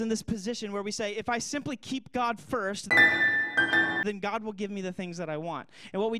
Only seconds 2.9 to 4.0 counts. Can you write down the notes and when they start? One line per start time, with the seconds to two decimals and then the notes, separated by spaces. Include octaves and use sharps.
2.91 B6
2.97 A6
3.57 G6
3.73 A6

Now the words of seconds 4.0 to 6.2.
then God will give me the things that I want. And what we